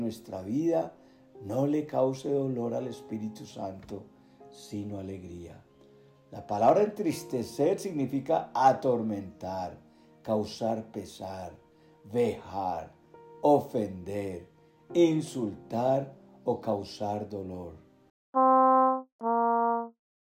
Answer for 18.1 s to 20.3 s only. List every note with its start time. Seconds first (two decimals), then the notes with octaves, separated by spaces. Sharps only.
18.36 C4
19.23 A#3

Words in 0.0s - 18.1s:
nuestra vida no le cause dolor al Espíritu Santo, sino alegría. La palabra entristecer significa atormentar, causar pesar, vejar, ofender, insultar o causar dolor.